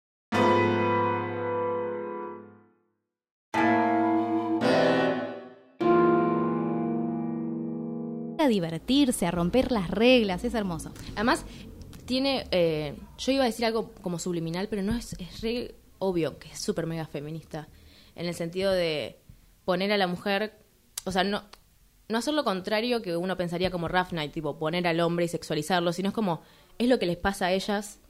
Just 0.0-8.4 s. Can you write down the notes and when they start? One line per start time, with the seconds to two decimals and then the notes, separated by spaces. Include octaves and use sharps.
0.32 G#2 F3 A3 B3 B4
3.54 A2 A#3 E4 G#5 A5
4.61 B2 E3 F#3 B3 C4 G4 D5
5.81 E3 G#3 A#3 F4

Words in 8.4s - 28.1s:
a divertirse, a romper las reglas, es hermoso. Además, tiene. eh, yo iba a decir algo como subliminal, pero no es, es re obvio que es súper mega feminista. En el sentido de poner a la mujer. O sea, no. No hacer lo contrario que uno pensaría como Rough Night, tipo poner al hombre y sexualizarlo, sino es como. Es lo que les pasa a ellas